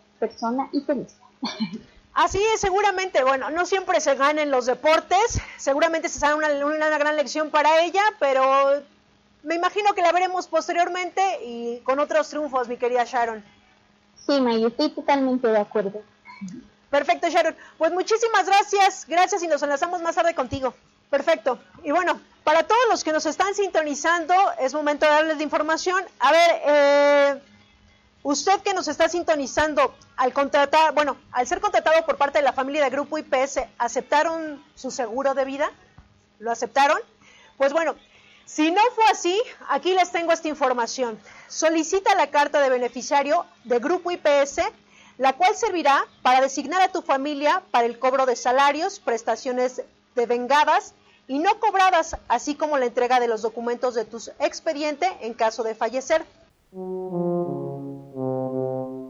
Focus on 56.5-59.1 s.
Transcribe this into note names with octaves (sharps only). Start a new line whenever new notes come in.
F#3
F3
C#3
C3
C3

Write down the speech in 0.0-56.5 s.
persona y feliz. Así es, seguramente, bueno, no siempre se gana en los deportes, seguramente se sale una, una, gran lección para ella, pero me imagino que la veremos posteriormente y con otros triunfos, mi querida Sharon. Sí, Maggie, estoy totalmente de acuerdo. Perfecto, Sharon. Pues muchísimas gracias, gracias y nos enlazamos más tarde contigo. Perfecto. Y bueno, para todos los que nos están sintonizando, es momento de darles de información. A ver, eh, usted que nos está sintonizando, al contratar, bueno, al ser contratado por parte de la familia de Grupo IPS, ¿aceptaron su seguro de vida? ¿Lo aceptaron? Pues bueno, Si no fue así, aquí les tengo esta información. Solicita la carta de beneficiario de Grupo IPS, la cual servirá para designar a tu familia para el cobro de salarios, prestaciones de vengadas y no cobradas, así como la entrega de los documentos de tu expediente en caso de fallecer.